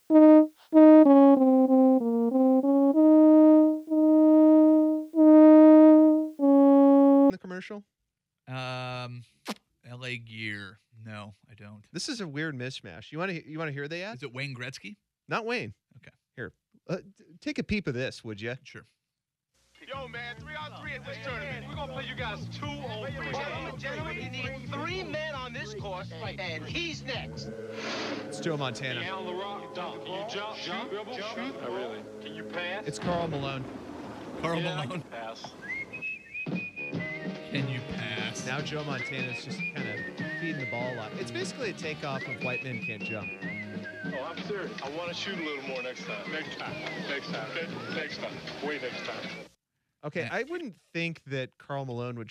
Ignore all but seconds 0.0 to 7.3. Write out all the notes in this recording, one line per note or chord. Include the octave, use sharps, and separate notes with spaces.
D#4
D#4
C#4
C4
C4
A#3
C4
C#4
D#4
D#4
D#4
C#4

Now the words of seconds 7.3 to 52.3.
the commercial? Um, LA Gear. No, I don't. This is a weird mishmash. You want to you want to hear the ad? Is it Wayne Gretzky? Not Wayne. Okay. Here. Uh, t- take a peep of this, would you? Sure. Yo, man, three on three at this tournament. We're gonna play you guys two on three. Gentlemen, gentlemen, you need three men on this course, and he's next. It's Joe Montana. on the rock, Can you jump, jump, dribble, shoot? Not really. Can you pass? It's Karl Malone. Karl yeah, I Malone. can pass. Can you pass? Now Joe Montana's just kind of feeding the ball a lot. It's basically a takeoff of White Men Can't Jump. Oh, I'm serious. I want to shoot a little more next time. Next time. Next time. Next time. Way next time. Okay. I wouldn't think that Karl Malone would